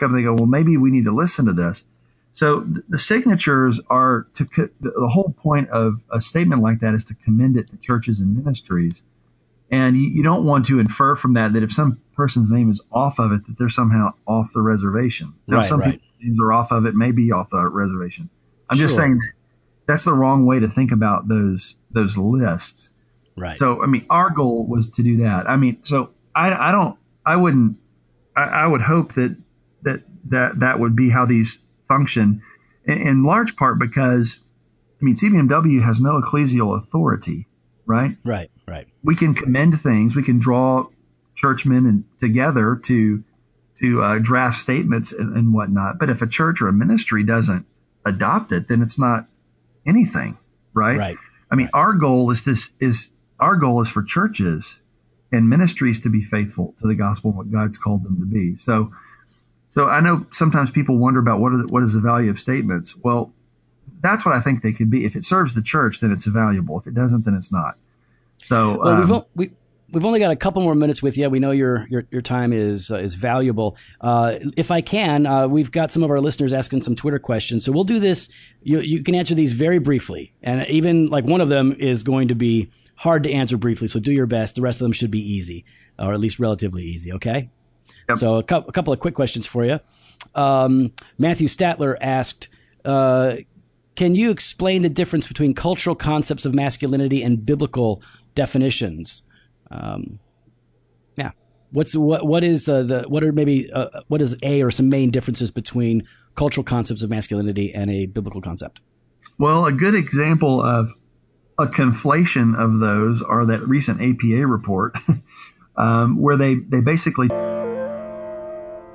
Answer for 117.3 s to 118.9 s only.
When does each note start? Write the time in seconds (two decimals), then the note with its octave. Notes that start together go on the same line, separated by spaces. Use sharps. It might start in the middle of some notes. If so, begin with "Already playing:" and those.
Already playing: A2 F3 A3 D5
117.64 A#4
117.75 C5
117.87 D5
117.98 D#5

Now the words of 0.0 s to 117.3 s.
up. and They go, "Well, maybe we need to listen to this." So the signatures are to the whole point of a statement like that is to commend it to churches and ministries, and you, don't want to infer from that that if some person's name is off of it, that they're somehow off the reservation. Now, Right, some right. people's names are off of it, may be off the reservation. I'm just saying that that's the wrong way to think about those those lists. Right. So I mean, our goal was to do that. I mean, so I, I don't, I wouldn't, I, I would hope that that that that would be how these function, in, in large part because, I mean, CBMW has no ecclesial authority, right? right. Right. We can commend things, we can draw churchmen and together to to uh, draft statements and, and whatnot. But if a church or a ministry doesn't adopt it, then it's not anything, right? Right. I mean, our goal is this is our goal is for churches and ministries to be faithful to the gospel and what God's called them to be. So, so I know sometimes people wonder about what are the, what is the value of statements. Well, that's what I think they could be. If it serves the church, then it's valuable. If it doesn't, then it's not. So, Well, we've, um, o- we, we've only got a couple more minutes with you. We know your your, your time is uh, is valuable. Uh, if I can, uh, we've got some of our listeners asking some Twitter questions, so we'll do this. You you can answer these very briefly, and even like one of them is going to be hard to answer briefly. So do your best. The rest of them should be easy, or at least relatively easy. Okay. Yep. So a, cou- a couple of quick questions for you. Um, Matthew Statler asked, uh, "Can you explain the difference between cultural concepts of masculinity and biblical definitions?" Um, yeah. What's what? What is uh, the what are maybe uh, what is a or some main differences between cultural concepts of masculinity and a biblical concept? Well, a good example of a conflation of those are that recent APA report, um, where they they basically